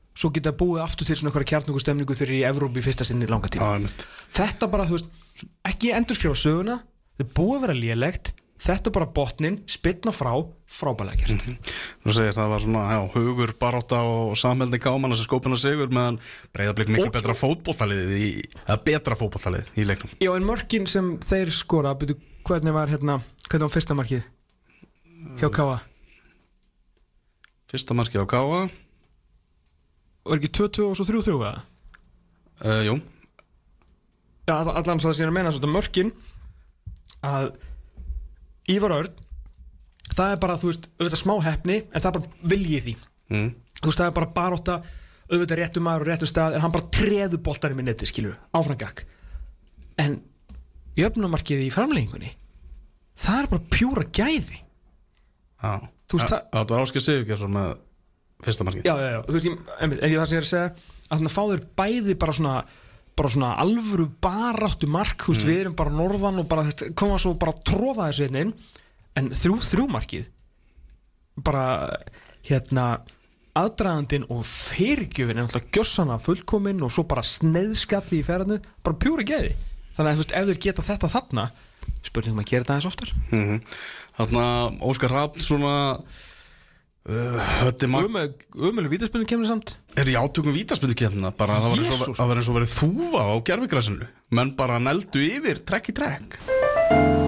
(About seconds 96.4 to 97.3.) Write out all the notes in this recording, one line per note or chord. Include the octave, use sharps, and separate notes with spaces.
C5
D5
E5
E2 D3 A3 F5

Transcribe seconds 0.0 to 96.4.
svo geta búið aftur til svona eitthvað kjarnungu stemningu þegar í Evrópi í fyrsta sinni í langa tíma. Þetta bara, þú veist, ekki endurskrifa söguna þeir búið að vera lélegt þetta er bara botnin, spilna frá frábælega gert. Þú segir það var svona, já, hugur, baróta og samhældi káman sem skópina sigur meðan breyðablík miklu Og- betra fótbolltalið í, eða betra fótbolltalið í leiknum. Já, en mörkin sem þeir skora byrju, hvernig var hérna, hvernig var fyrsta markið hjá Káa Fyrsta markið á Káa var ekki 2-2 og svo 3-3 eða? uh, Jú, Já, all- allan svo það er að menna svona mörkin að Ívar Örn það er bara, þú veist, auðvitað smá heppni en það er bara viljið því. Mm. þú veist, það er bara baróta auðvitað réttum maður og réttum stað en hann bara treður boltanum í neti, skilur áfram gakk en jöfnumarkið í framlengingunni það er bara pjúra gæði. Já, það Það var Áskei Sigurgjarsson með fyrsta marki já, já, já, þú veist, ég, en ég það sem ég er að segja að þannig að fá þér bæði bara svona bara svona alvöru baráttu mark veist, við erum bara norðan og bara koma svo bara að tróða þessu hérna inn. En þrjú þrjú markið bara hérna aðdragandinn og fyrirgjöfin er náttúrulega gjössana fullkomin og svo bara sneiðskalli í ferðinu bara pjúri geði þannig að þú veist, ef þeir geta þetta þarna spurningum að gera þetta aðeins oftar. Mm Þarna Óskar Rapp svona uh, umölu vítaspilin kemur samt. Er í átökum vítaspindu kemna bara það var eins og Jesús. það var eins og verið þúfa á gerfigræsinu menn bara neldu yfir trekk í trekk.